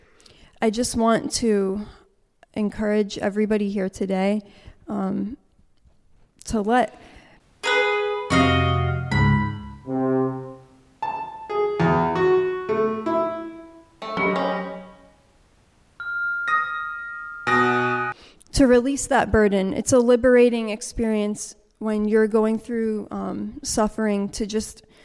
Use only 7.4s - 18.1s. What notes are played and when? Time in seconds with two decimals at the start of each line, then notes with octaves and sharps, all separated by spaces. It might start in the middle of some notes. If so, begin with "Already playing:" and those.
7.64 G#4 A#4 B4
8.30 F2 C3 F#4 D#5 F5
9.11 C#2 G#2 B5
9.87 C3
11.02 A5
11.50 G#4
11.80 E2
12.15 F#4
12.69 A3
13.06 E4
14.02 A3
14.17 F#3 C#4 G4 D#5 B5
14.36 C#4 C#5
16.00 F6
16.48 D#6 A#6
17.47 B2 G#5 D#6 F#6 A#6
17.79 D#7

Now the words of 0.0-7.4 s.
I just want to encourage everybody here today um, to let